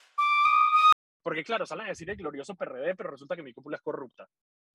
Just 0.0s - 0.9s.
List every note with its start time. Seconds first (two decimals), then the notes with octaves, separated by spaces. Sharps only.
0.18 D6
0.45 D#6
0.72 D#6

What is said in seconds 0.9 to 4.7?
porque claro, salen a decir el glorioso PRD, pero resulta que mi cúpula es corrupta.